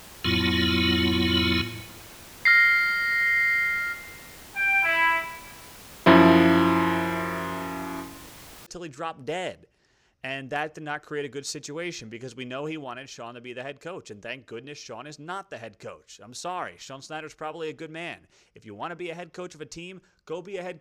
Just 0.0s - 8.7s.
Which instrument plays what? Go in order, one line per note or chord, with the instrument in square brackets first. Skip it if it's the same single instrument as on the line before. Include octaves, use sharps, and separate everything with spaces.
[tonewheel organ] F2 A2 F#3 B3 E4 F4
[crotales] F6 A#6 C7
[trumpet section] G5
E4
[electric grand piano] F#2 F3 E4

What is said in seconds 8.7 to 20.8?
till he dropped dead. And that did not create a good situation because we know he wanted Sean to be the head coach. And thank goodness Sean is not the head coach. I'm sorry. Sean Snyder's probably a good man. If you want to be a head coach of a team, go be a head